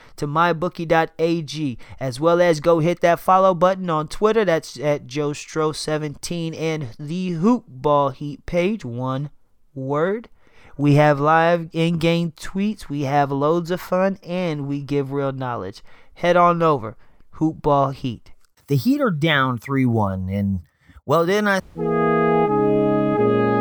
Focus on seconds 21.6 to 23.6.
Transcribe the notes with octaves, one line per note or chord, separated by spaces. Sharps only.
E3 A#3 E4 G#4
C#3 G#3 D#4 G#4
A#2 G#3 C#4 G#4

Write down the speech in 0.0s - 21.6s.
to mybookie.ag as well as go hit that follow button on Twitter. That's at JoeStro17 and the Hoopball Heat page. One word. We have live in game tweets, we have loads of fun, and we give real knowledge. Head on over. Hoopball Heat. The Heat are down 3 1, and well, didn't I